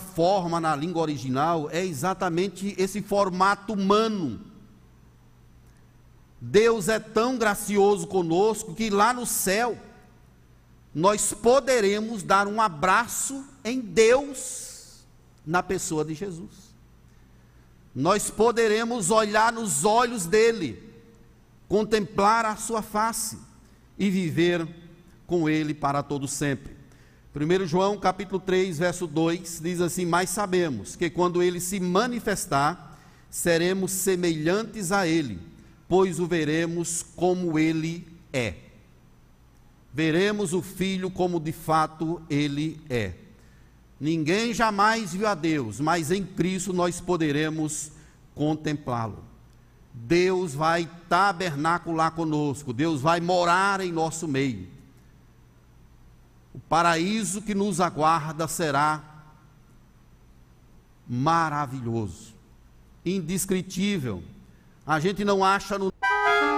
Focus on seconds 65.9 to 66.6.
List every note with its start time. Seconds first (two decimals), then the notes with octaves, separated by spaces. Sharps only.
66.03 G5 B5
66.10 G#4
66.25 F5 G#5
66.41 D4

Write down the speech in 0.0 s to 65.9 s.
forma na língua original é exatamente esse formato humano. Deus é tão gracioso conosco que lá no céu, nós poderemos dar um abraço em Deus na pessoa de Jesus. Nós poderemos olhar nos olhos dele, contemplar a sua face e viver com ele para todo sempre. 1 João capítulo 3, verso 2 diz assim: "Mas sabemos que quando ele se manifestar, seremos semelhantes a ele, pois o veremos como ele é." veremos o Filho como de fato ele é. Ninguém jamais viu a Deus, mas em Cristo nós poderemos contemplá-lo. Deus vai tabernacular conosco, Deus vai morar em nosso meio. O paraíso que nos aguarda será maravilhoso, indescritível a gente não acha no